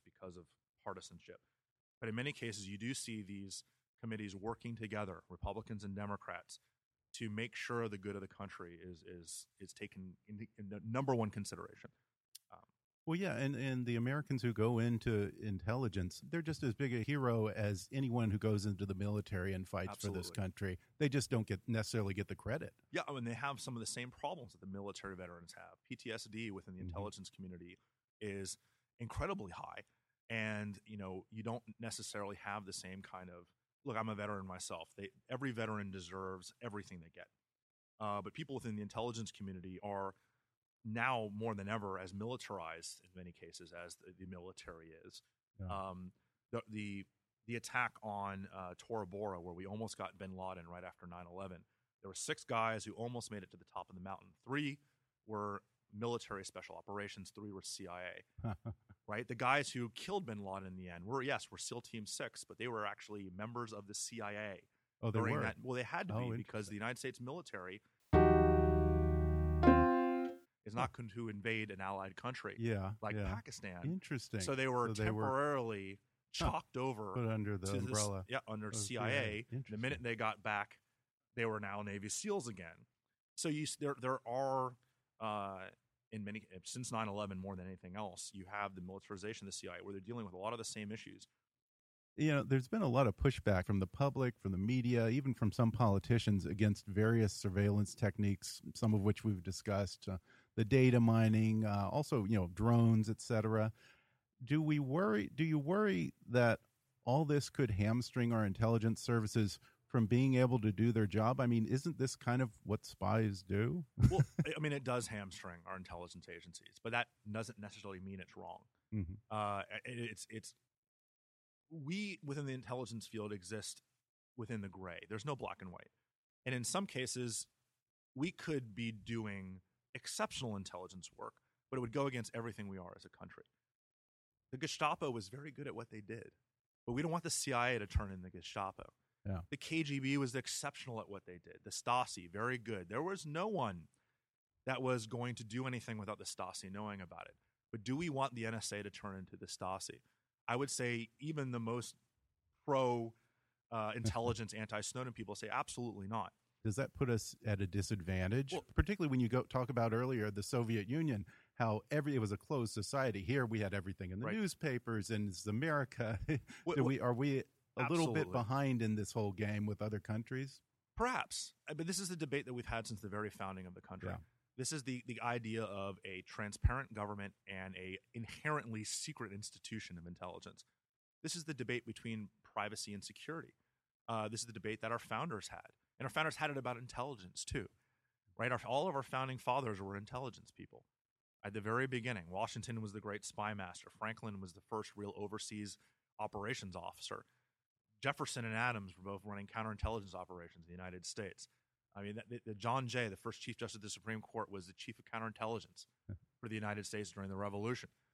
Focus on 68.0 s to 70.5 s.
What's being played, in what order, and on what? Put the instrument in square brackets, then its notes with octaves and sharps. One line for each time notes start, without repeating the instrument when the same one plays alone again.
[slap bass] D#2 F3 F#3 [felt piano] D#4 F#4 G4
[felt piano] C4 F4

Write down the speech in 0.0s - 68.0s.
because of partisanship. But in many cases, you do see these committees working together, Republicans and Democrats, to make sure the good of the country is is is taken into in the number one consideration. Well, yeah, and, and the Americans who go into intelligence, they're just as big a hero as anyone who goes into the military and fights for this country. They just don't get necessarily get the credit. Yeah, I mean they have some of the same problems that the military veterans have. PTSD within the Mhm. intelligence community is incredibly high, and you know you don't necessarily have the same kind of look. I'm a veteran myself. They every veteran deserves everything they get, uh, but people within the intelligence community are now more than ever as militarized in many cases as the, the military is. Yeah. Um, the, the the attack on uh, Tora Bora, where we almost got Bin Laden right after 9/11, there were six guys who almost made it to the top of the mountain. Three were military special operations. Three were CIA. right, the guys who killed Bin Laden in the end were yes, were SEAL Team Six, but they were actually members of the CIA oh, they were. that. Well, they had to Oh, be because the United States military